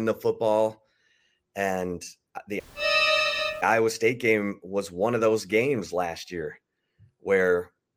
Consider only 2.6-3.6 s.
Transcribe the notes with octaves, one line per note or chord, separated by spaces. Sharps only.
D5 D#5 D#6 E6